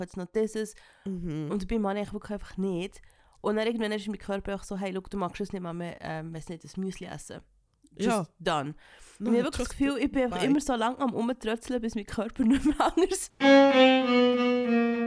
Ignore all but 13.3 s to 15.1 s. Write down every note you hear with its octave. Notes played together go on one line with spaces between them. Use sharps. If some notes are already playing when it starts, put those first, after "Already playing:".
C#4
C4
B3
B3
A#3